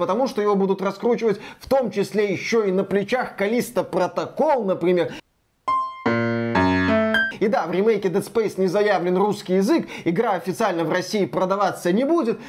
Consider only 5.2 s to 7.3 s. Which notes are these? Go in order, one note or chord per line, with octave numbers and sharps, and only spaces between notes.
C6
A#2
F#2
A3
G6